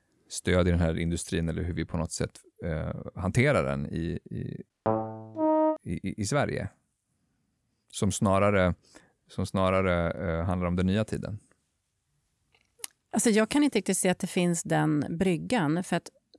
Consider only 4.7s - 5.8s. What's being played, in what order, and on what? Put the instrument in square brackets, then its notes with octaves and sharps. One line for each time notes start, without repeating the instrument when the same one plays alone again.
[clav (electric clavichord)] A2
[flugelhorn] D#4